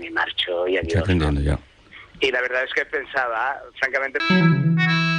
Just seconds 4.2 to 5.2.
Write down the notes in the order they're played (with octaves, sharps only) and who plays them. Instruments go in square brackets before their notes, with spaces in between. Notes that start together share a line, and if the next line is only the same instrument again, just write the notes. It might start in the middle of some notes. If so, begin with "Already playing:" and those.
Already playing: [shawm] E4
[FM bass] F#3
E3
C#3
E3
[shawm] F#4
E4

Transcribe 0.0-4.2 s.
me marcho y adiós. entiendo, ya. Y la verdad es que pensaba, francamente